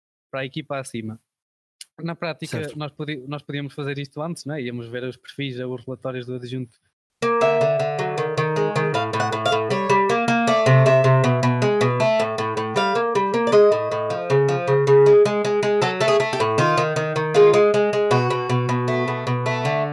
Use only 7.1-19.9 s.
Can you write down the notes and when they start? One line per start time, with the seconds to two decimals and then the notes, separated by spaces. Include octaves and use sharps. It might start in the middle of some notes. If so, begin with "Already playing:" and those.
7.22 A#3
7.41 D3 E5
7.61 D3
7.79 D3
7.99 F#3
8.18 D#3
8.37 D#3
8.56 G#3
8.76 D#3
8.94 A2 F5
9.13 A2
9.20 F#5
9.32 A2
9.46 F5
9.52 A2
9.70 G3 C#5
9.90 G3
10.09 A#3
10.28 A#3
10.47 A3 D5
10.66 C3
10.86 C3 E5
11.04 C3
11.24 B2
11.43 B2
11.62 G#3
11.81 B2
12.00 A3
12.20 A2
12.38 A2
12.57 A2
12.76 G3 F5
12.95 A#3
13.15 G3
13.34 A#3
13.47 D5
13.52 G#3 D#5
13.72 A2
13.91 A2
14.10 F3
14.30 C#3
14.48 F3
14.68 C#3
14.87 C#3
15.06 G#3
15.25 G#3
15.45 G#3
15.63 G#3
15.82 F#3 A4
16.00 A3 A4
16.08 G#4
16.20 A3
16.33 G4
16.40 A2
16.58 D#3 F4
16.77 D#3
16.96 D#3
17.16 D#3
17.34 G#3 F4
17.54 G#3
17.74 G#3
17.93 G#3
18.11 B2 F#4
18.30 B2
18.50 B2
18.69 B2
18.88 A3
19.08 B2
19.27 B2
19.46 A3
19.65 D3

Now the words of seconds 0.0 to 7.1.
para a equipa acima. Na prática, nós, nós podíamos fazer isto antes, não é? íamos ver os perfis, os relatórios do adjunto